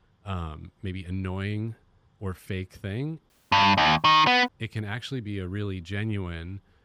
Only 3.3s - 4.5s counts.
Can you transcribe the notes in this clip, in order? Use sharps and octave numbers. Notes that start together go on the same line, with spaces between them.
G2
D#2
D#3
B3